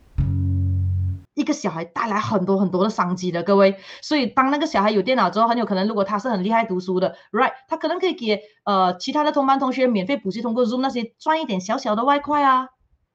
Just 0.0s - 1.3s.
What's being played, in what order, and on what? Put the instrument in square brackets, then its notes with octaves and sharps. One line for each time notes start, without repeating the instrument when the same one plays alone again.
[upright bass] F#2 C#3